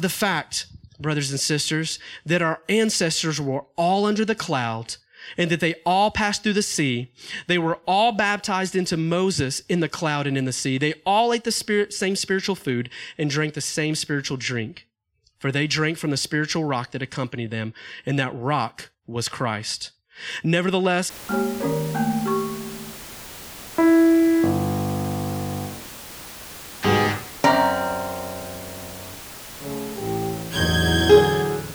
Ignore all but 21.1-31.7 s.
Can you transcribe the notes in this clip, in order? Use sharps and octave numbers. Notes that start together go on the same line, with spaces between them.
G#3 A#3 G4 C#5
D#3 C#4 A#4 C#5
A3 A#3 G5
G4 C#6
E4
G1
G#2 B2 D3 G#3 F#4 G4
F#2 C4 C#4 D5 A#5
C#3 A3
A1 A2 G4
A1 E2 F#3 D#4 G6 G#6
D3 G#4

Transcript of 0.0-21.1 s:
the fact, brothers and sisters, that our ancestors were all under the cloud and that they all passed through the sea. They were all baptized into Moses in the cloud and in the sea. They all ate the spirit, same spiritual food and drank the same spiritual drink for they drank from the spiritual rock that accompanied them, and that rock was Christ. Nevertheless,